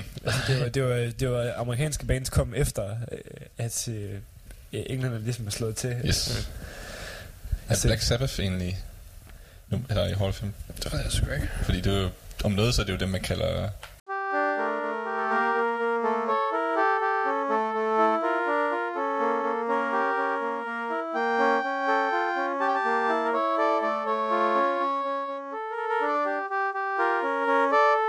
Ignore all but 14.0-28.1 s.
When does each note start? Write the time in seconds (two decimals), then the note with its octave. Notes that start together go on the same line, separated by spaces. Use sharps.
14.09 G4
14.33 D4
14.57 A3 A#4
14.82 A3
15.06 G4
15.17 A4
15.30 A#3 A#4
15.54 A#3
15.79 A#3
16.03 A3 A4
16.28 A4 C#5
16.52 E4 A#4
16.76 G4 A4
17.01 G4
17.25 C#4
17.49 A3 A4
17.74 A3
17.98 E4
18.22 F4 A#4
18.47 D4
18.72 F4
18.95 C#4 A4
19.20 A#3
19.44 A#3
19.68 C#4 A#4
19.93 G4
20.17 C#4
20.41 A#3
20.66 A#3
20.90 E4
21.14 A#3 G5
21.39 C#4
21.64 C#4
21.88 A4
22.12 F4
22.36 C#4
22.60 G4 A5
22.68 G5
22.74 A5
22.85 A#3
23.09 E4
23.25 A#4
23.33 E4 C#5
23.58 A4 D5
23.82 A3 D5
24.06 A3 C#5
24.31 F4
24.55 C#4
24.80 C#4
25.04 C#4
25.28 C#4
25.52 A4
25.71 A#4
25.77 A4
25.89 A#4
26.01 D4
26.07 D5
26.25 G4
26.50 G4
26.74 G4
26.98 F4 A#4
27.23 C#4
27.47 C#4
27.71 A4 D5